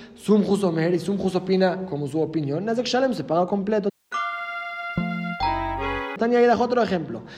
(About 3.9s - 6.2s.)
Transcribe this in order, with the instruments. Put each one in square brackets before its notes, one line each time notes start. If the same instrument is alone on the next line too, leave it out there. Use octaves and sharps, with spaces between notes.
[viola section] F5 [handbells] D6 F#6
[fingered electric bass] F3 A3
[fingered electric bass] F#1 [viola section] D#4 E4 [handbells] G5 A#5
[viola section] C#4 G#4 B4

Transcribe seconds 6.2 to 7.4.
Tania dejó otro ejemplo.